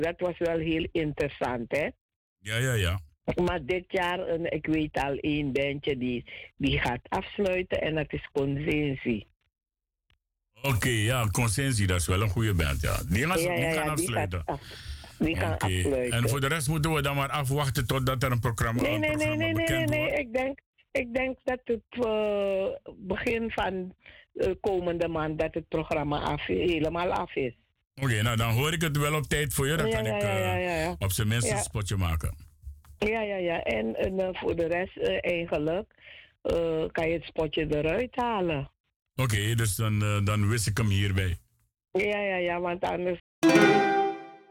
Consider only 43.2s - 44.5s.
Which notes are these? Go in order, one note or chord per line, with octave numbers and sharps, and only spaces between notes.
E4
C4
G#3
G4